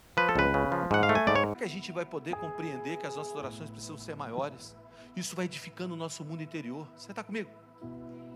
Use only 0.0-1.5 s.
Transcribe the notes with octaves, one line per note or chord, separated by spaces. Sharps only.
F3 B4
A4
C#2 B4
C#3
F3
G#2 F#5
F5
A3
G#5
G#2 D5
C#5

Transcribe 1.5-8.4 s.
que a gente vai poder compreender que as nossas orações precisam ser maiores? Isso vai edificando o nosso mundo interior. Você está comigo?